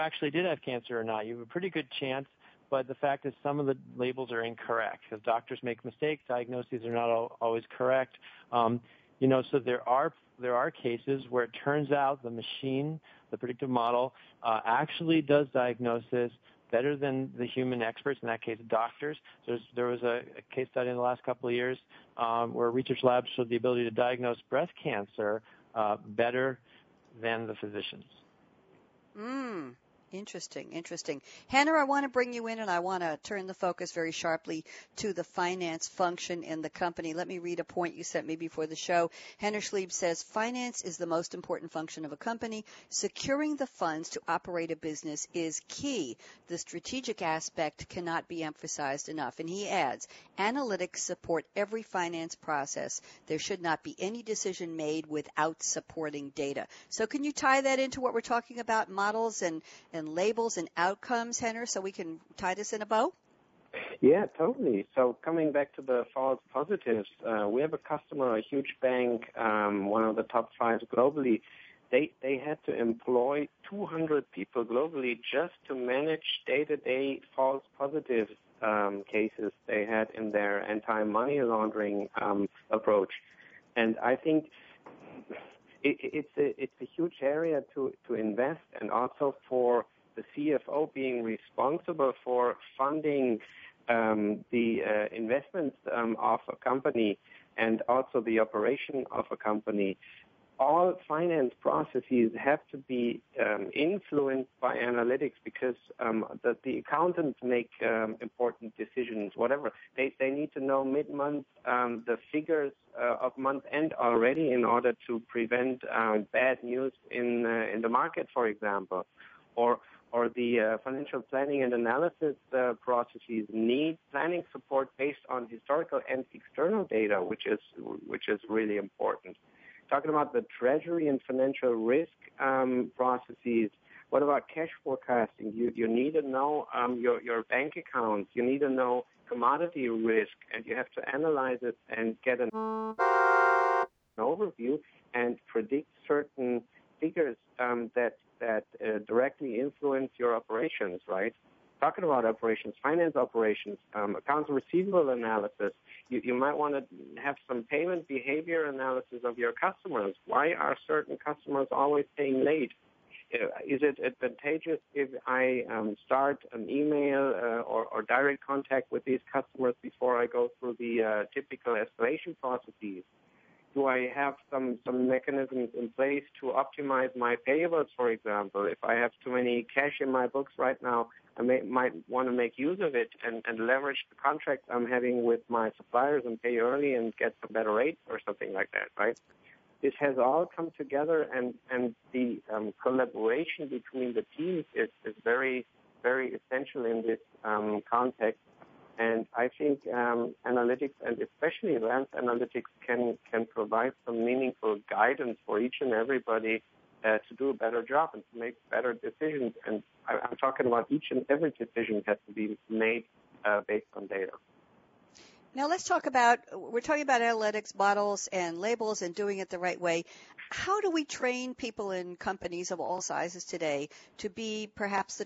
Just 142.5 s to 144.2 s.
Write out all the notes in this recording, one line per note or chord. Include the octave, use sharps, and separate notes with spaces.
A3
F#4 G4 A#4 C5 F5